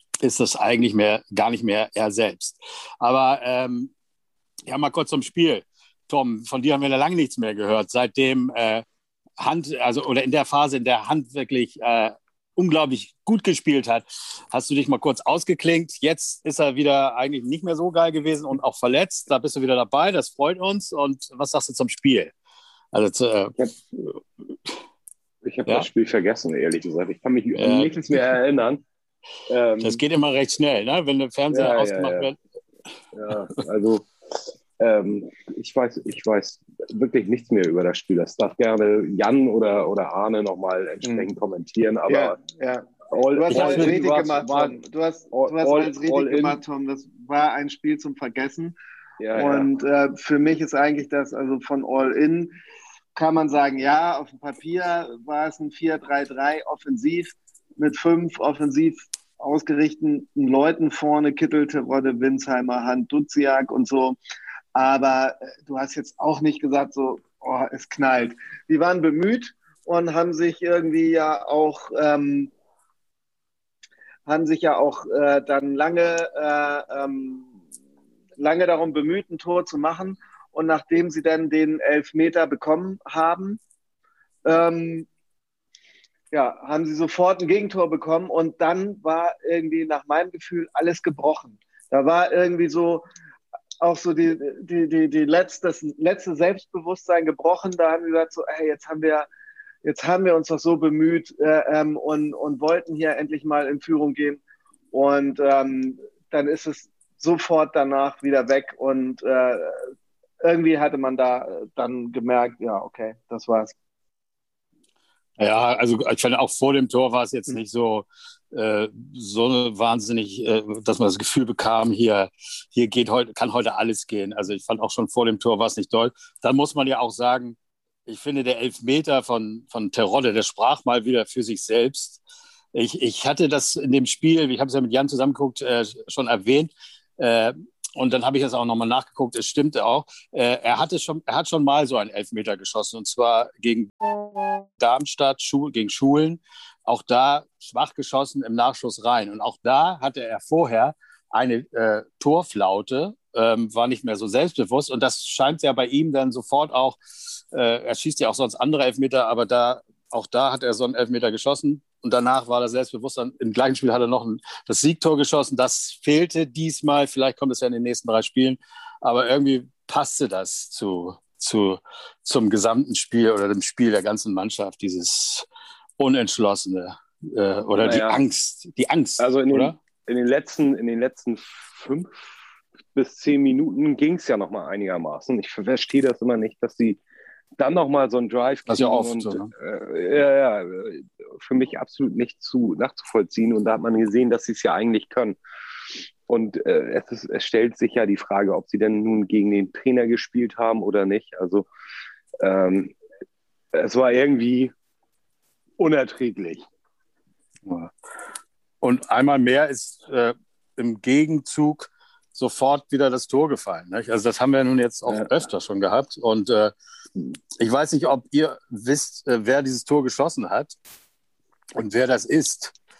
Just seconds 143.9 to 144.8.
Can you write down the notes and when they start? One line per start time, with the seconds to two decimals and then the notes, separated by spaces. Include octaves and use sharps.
144.02 G#3 A5
144.35 G3 G#5